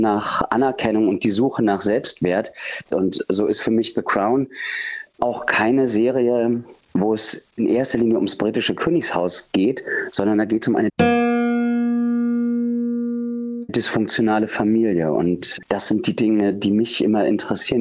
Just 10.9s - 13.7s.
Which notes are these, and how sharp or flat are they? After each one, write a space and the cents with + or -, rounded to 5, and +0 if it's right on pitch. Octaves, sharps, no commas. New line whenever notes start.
A#3 +35